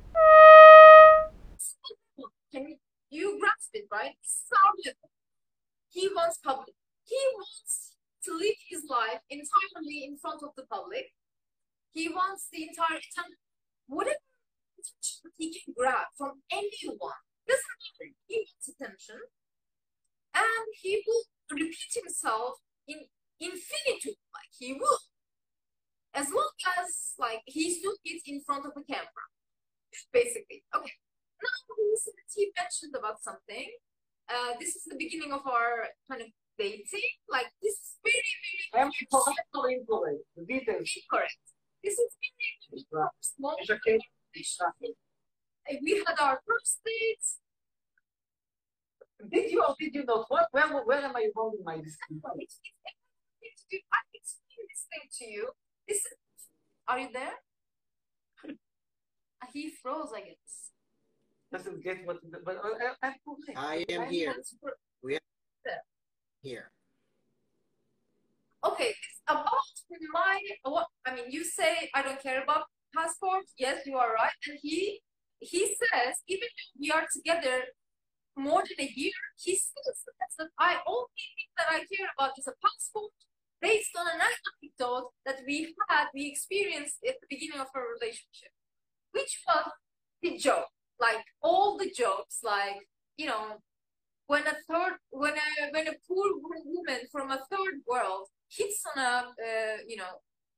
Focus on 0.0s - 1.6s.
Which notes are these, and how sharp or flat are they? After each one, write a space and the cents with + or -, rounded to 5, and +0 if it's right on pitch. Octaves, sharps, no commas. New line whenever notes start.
D#5 +15